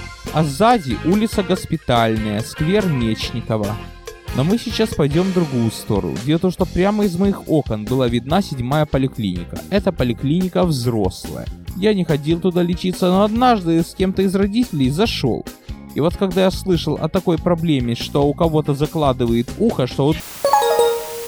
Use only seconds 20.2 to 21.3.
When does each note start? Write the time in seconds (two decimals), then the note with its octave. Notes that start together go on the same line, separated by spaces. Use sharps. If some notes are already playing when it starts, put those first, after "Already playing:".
20.45 C#5
20.53 G#5
20.62 A#4
20.70 D#5
20.79 A#4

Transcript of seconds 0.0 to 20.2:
А сзади улица Госпитальная, сквер Мечникова. Но мы сейчас пойдем в другую сторону. Дело в том, что прямо из моих окон была видна седьмая поликлиника. Это поликлиника взрослая. Я не ходил туда лечиться, но однажды с кем-то из родителей зашел. И вот когда я слышал о такой проблеме, что у кого-то закладывает ухо, что вот